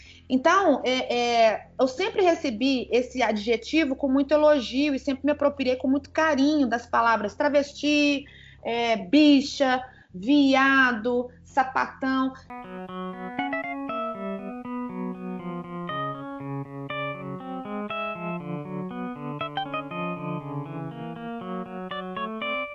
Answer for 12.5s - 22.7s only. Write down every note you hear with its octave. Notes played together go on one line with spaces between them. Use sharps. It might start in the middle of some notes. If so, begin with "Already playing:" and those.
Already playing: B3
F#3
F#3
B3
C#4 F#5
E5
C#4 F5
A#3 E5
G3
B3
B3
F#3
B3
F3
F3
C#3 D#5
C#4
C#3
C#3
C#3 D5
F#3
C4
G#3
G#3 E5
F3
D3
F#3
B3
D3
D3 E5
G5
C#4
D#5
F3 D#5
D3
C#3
E3
A#3
A#3
F#3
F#3
F#3 D5
A3 C#5
C4 D5